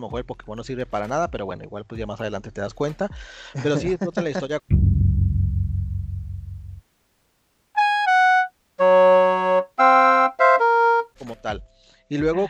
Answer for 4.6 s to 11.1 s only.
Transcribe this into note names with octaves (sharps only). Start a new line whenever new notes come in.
G1 C#2 F#2
G#5
F#5
F#3 C#5
C4 F5 G5 E6
C5 E5 F5
A#4